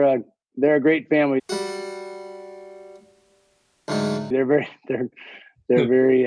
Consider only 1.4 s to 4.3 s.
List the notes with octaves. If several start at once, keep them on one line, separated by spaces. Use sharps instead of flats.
G3 F#4
D2 G#2 F#3